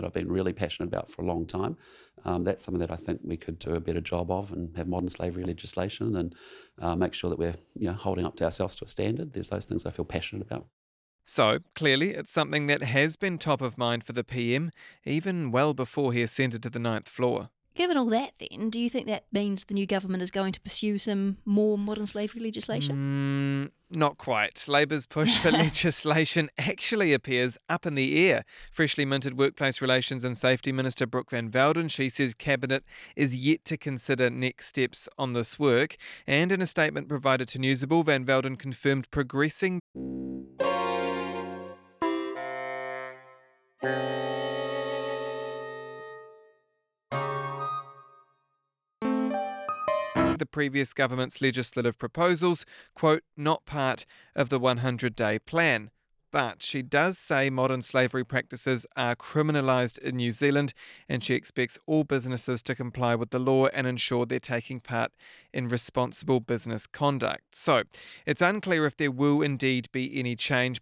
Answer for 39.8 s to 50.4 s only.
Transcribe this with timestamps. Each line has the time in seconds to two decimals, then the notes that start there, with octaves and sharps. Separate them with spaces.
39.95 C2
40.60 F#2 C#4 F4 A#4 C5 C#5
42.02 C4 E4 G4
42.36 C3 F5
43.83 C3 C#4 A4 D#5
47.12 C#3 D#4 G4 C#6
47.58 D#6
49.02 A3 C4
49.30 D5 G5
49.69 D#6
49.88 D5 D#5 C6
50.15 C2 F2 E4 D#5 E6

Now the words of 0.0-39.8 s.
that I've been really passionate about for a long time. Um, that's something that I think we could do a better job of and have modern slavery legislation and uh, make sure that we're you know, holding up to ourselves to a standard. There's those things I feel passionate about. So, clearly, it's something that has been top of mind for the PM, even well before he ascended to the ninth floor. Given all that, then, do you think that means the new government is going to pursue some more modern slavery legislation? Mm, not quite. Labour's push for legislation actually appears up in the air. Freshly minted Workplace Relations and Safety Minister Brooke Van Velden, she says Cabinet is yet to consider next steps on this work. And in a statement provided to Newsable, Van Velden confirmed progressing